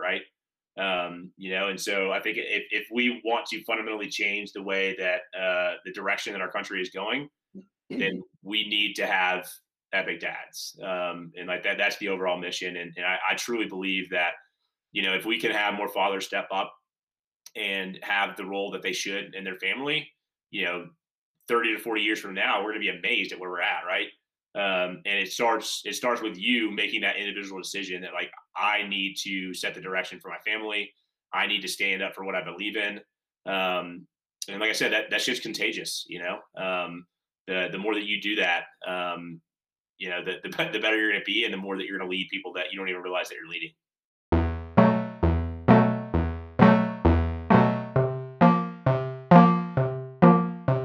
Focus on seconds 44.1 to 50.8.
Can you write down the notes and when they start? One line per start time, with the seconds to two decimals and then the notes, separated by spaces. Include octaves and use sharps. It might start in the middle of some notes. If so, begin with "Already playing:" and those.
44.32 E2
44.77 B2 F#3 A3
45.23 E2
45.68 B2 F#3 A3
46.14 E2
46.59 B2 F#3 A3
47.05 E2
47.50 B2 F#3 A3
47.96 C3
48.41 F3 A#3
48.86 C3
49.31 F3 A#3
49.77 C3
50.22 F3 A#3
50.68 C3